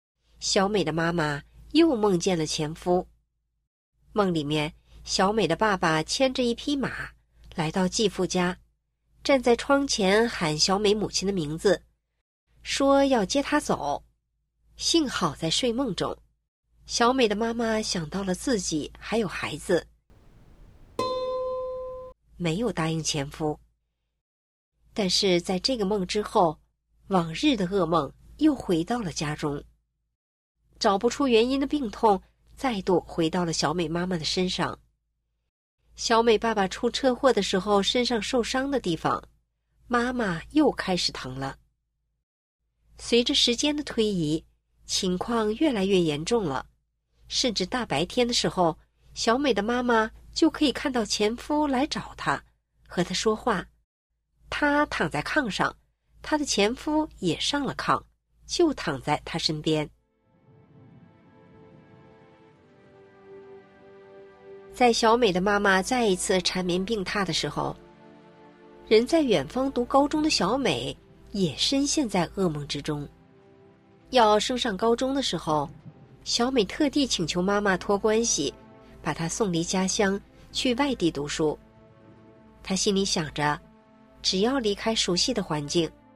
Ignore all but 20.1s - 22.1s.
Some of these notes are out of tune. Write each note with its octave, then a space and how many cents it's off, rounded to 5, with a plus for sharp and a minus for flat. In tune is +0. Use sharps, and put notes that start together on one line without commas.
C5 -35